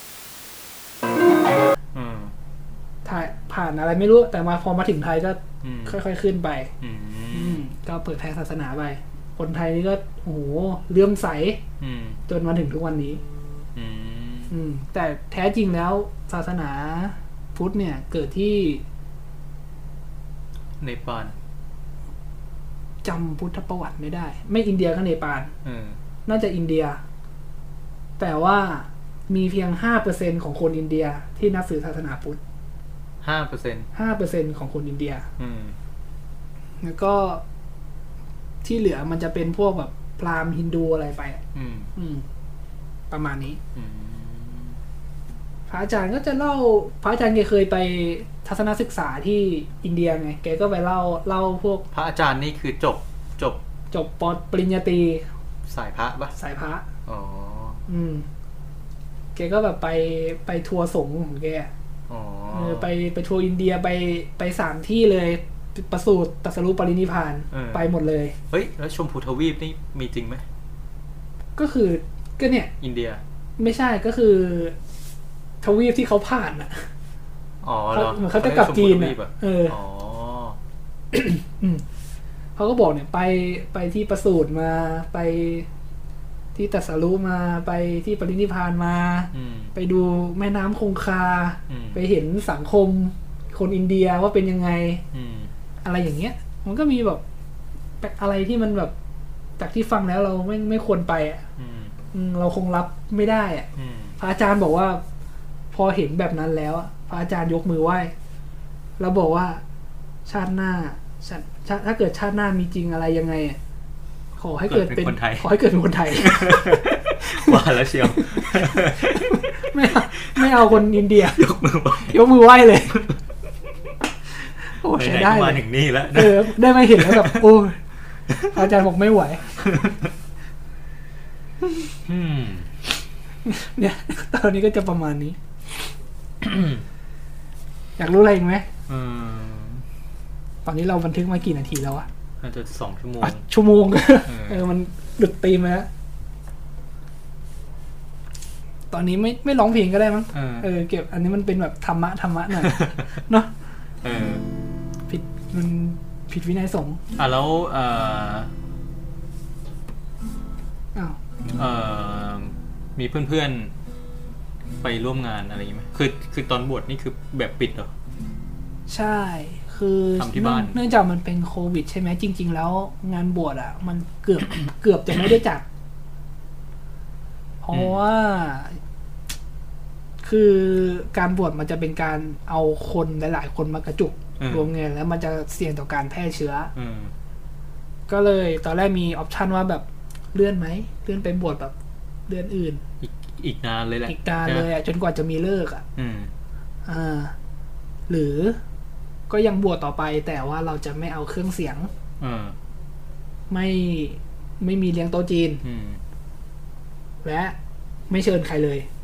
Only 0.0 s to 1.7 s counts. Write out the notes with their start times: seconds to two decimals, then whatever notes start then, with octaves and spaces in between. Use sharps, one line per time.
1.03 A#2 C5 B5
1.16 D#4 F4
1.28 F#2 D#4 F#5
1.45 C3 C#5 E5 F#5 G5 A#5
1.57 G#4 C5 C#5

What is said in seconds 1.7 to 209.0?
เออถ่ายผ่านอะไรไม่รู้ แต่มาพอมาถึงไทยก็อืมค่อยๆขึ้นไปอือืมมก็เปิดแผ่ศาสนาไปคคนไทยนี่ก็โอ้โหเลื่อมใสอืมจนมาถึงทุกวันนี้อืมอืมแต่แท้จริงแล้วศาสนาพุทธเนี่ย เกิดที่ในปานจำพุทธประวัติไม่ได้ ไม่อินเดียก็เนปาลเออน่าจะอินเดียแต่ว่ามีเพียงห้าเปอร์เซ็นของคนอินเดียที่นับถือศาสนาพุทธห้าเปอร์เซ็นต์ห้าเปอร์เซ็นของคนอินเดียอืมแล้วก็ที่เหลือมันจะเป็นพวกแบบพราหมณ์ฮินดูอะไรไปอะอืม อืมประมาณนี้อืมพระอาจารย์ก็จะเล่าพระอาจารย์แกเคยไปทัศนศึกษาที่อินเดียไงแกก็ไปเล่าเล่าพวก พระอาจารย์นี่คือจบจบจบปปริญญาตรีสายพระปะสายพระอ๋ออืมแกก็แบบไปไปทัวร์สงฆ์ของแกอ๋อเออไปไปทัวร์อินเดียไปไปสามที่เลยประสูติตรัสรู้ปรินิพพานไปหมดเลย เฮ้ย แล้วชมพูทวีปนี่มีจริงไหมก็คือก็เนี่ย อินเดียไม่ใช่ก็คือทวีปที่เขาผ่านอะอ๋อเหรอเขาเหมือนเขาจะกลับจีนชมพูทอะวีปอะเอออ๋ออืมเขาก็บอกเนี่ยไปไปที่ประสูติมาไปที่ตรัสรู้มาไปที่ปรินิพพานมาอืมไปดูแม่น้ำคงคาอืมไปเห็นสังคมคนอินเดียว่าเป็นยังไงอืมอะไรอย่างเงี้ยมันก็มีแบบอะไรที่มันแบบจากที่ฟังแล้วเราไม่ไม่ควรไปอะอืมอืมเราคงรับไม่ได้อะอืมพระอาจารย์บอกว่าพอเห็นแบบนั้นแล้วอะพระอาจารย์ยกมือไหว้แล้วบอกว่าชาติหน้าชาติชาติถ้าเกิดชาติหน้ามีจริงอะไรยังไงอะขอให้เกิดเป็นคนไทยขอให้เกิดเป็นคนไทยว่าแล้วเชียวไม่เอาไม่เอาคนอินเดีย ยกมือไหว้ยกมือไหว้เลยโอ้ใช้ไหนๆได้ก็เลมายถึงนี่แล้วเออ ได้มาเห็นแล้วแบบโอ้ยพระอาจารย์บอกไม่ไหวอืมเนี่ยตอนนี้ก็จะประมาณนี้อยากรู้อะไรอีกไหมอืมตอนนี้เราบันทึกมากี่นาทีแล้วอะน่าจะสองชั่วโมงอะชั่วโมงอเออมันหลุดตีมไปแล้วตอนนี้ไม่ไม่ร้องเพลงก็ได้มั้งเออเออเก็บ อันนี้มันเป็นแบบธรรมะธรรมะหน่อยเนาะเออผิดมันผิดวินัยสงฆ์อะแล้วเอ่ออ้าวเอ่อมีเพื่อนๆไปร่วมงานอะไรอย่างงี้ไหมคือคือตอนบวชนี่คือแบบปิดเหรอใช่คือทำที่บ้าน เนื่องจากมันเป็นโควิด ใช่ไหมจริง ๆ แล้วงานบวชอะ มันเกือบเกือบจะไม่ได้จัดเพราะว่าคือการบวชมันจะเป็นการเอาคนหลาย ๆ คนมากระจุกอืมรวมกันแล้วมันจะเสี่ยงต่อการแพร่เชื้ออืมก็เลยตอนแรกมีออปชันว่าแบบเลื่อนไหมเลื่อนไปบวชแบบเดือนอื่น อีกอีกนานเลยแหละอีกการเลยอะจนกว่าจะมีเลิกอะอืมอ่าหรือก็ยังบวชต่อไปแต่ว่าเราจะไม่เอาเครื่องเสียงเออไม่ไม่มีเลี้ยงโต๊ะจีนอืมและไม่เชิญใครเลย